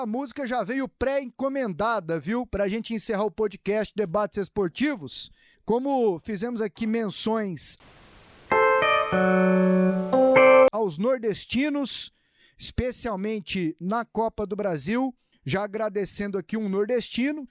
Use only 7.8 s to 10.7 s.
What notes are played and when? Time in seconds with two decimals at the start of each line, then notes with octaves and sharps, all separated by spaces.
8.52 A4 C5
8.82 D5 D#5
9.12 F#3 D5
10.13 C4
10.36 A4 C5 D5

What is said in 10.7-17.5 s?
aos nordestinos, especialmente na Copa do Brasil, já agradecendo aqui um nordestino,